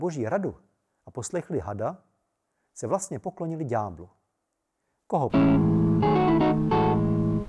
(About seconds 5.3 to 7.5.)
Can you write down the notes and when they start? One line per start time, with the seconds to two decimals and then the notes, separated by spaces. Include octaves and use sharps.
5.34 A2 E3 G#3 C#4 E4
6.02 D#3 F#3 A3 G#4
6.15 F#4
6.28 E4
6.40 D#4 F#4
6.71 A2 E3 G#3 F#4 A4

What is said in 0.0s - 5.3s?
boží radu a poslechli hada, se vlastně poklonili ďáblu. Koho